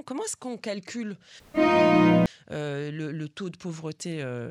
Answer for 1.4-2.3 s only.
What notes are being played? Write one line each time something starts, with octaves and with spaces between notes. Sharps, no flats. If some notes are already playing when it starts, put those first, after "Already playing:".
A#2 F3 G#3 B3 D#4 F4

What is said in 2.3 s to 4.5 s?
le, taux de pauvreté